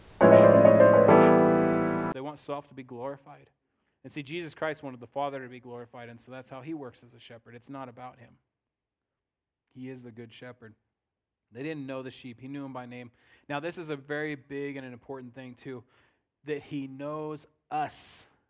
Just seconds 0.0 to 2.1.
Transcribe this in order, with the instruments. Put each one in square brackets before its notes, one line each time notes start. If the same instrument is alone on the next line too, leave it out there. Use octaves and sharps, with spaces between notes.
[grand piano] A2 F3 G#3 C#4 E4 [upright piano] B4 C#5
[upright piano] C#5 D#5
C5 D5
C5 D5
C#5 D#5
C5 D5
B4 C#5
[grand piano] E3 G3 B3 E4 [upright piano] A4 B4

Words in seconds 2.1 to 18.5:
They want self to be glorified. And see, Jesus Christ wanted the Father to be glorified, and so that's how he works as a shepherd. It's not about him. He is the good shepherd. They didn't know the sheep. He knew them by name. Now, this is a very big and an important thing, too, that he knows us